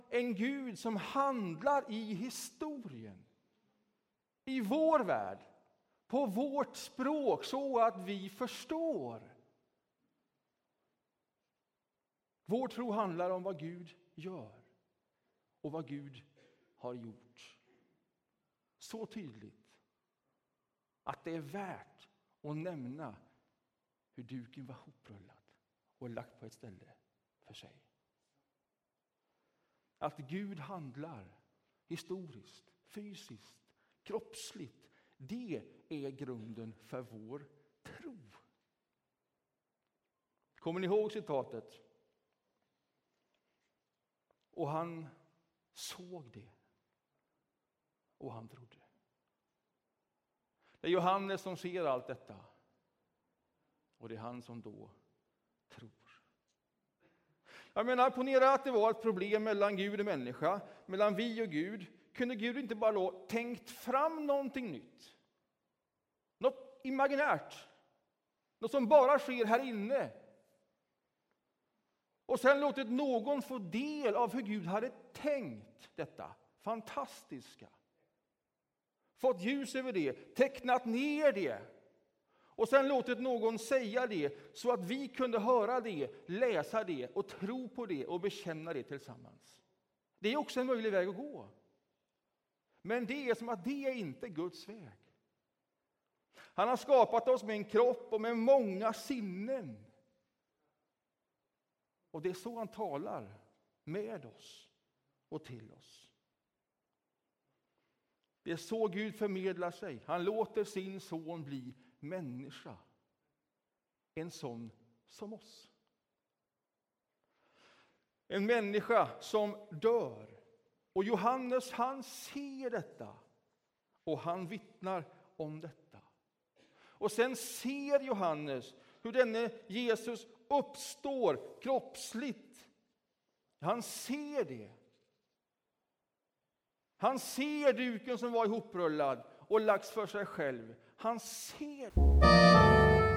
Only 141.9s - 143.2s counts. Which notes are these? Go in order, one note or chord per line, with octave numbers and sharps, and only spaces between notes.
C#2
E3 F3 A#3 D5 D#5 D6
D2 G2 A4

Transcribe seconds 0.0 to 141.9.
en Gud som handlar i historien. I vår värld på vårt språk så att vi förstår. Vår tro handlar om vad Gud gör och vad Gud har gjort. Så tydligt att det är värt att nämna hur duken var hoprullad och lagt på ett ställe för sig. Att Gud handlar historiskt, fysiskt, kroppsligt det är grunden för vår tro. Kommer ni ihåg citatet? Och han såg det. Och han trodde. Det är Johannes som ser allt detta. Och det är han som då tror. Jag menar, ponera att det var ett problem mellan Gud och människa, mellan vi och Gud. Kunde Gud inte bara då tänkt fram någonting nytt? Något imaginärt, något som bara sker här inne. Och sen låtit någon få del av hur Gud hade tänkt detta fantastiska. Fått ljus över det, tecknat ner det och sen låtit någon säga det så att vi kunde höra det, läsa det och tro på det och bekänna det tillsammans. Det är också en möjlig väg att gå. Men det är som att det är inte Guds väg. Han har skapat oss med en kropp och med många sinnen. Och det är så han talar med oss och till oss. Det är så Gud förmedlar sig. Han låter sin son bli människa. En sån som oss. En människa som dör. Och Johannes han ser detta och han vittnar om detta. Och sen ser Johannes hur denne Jesus uppstår kroppsligt. Han ser det. Han ser duken som var ihoprullad och lagts för sig själv. Han ser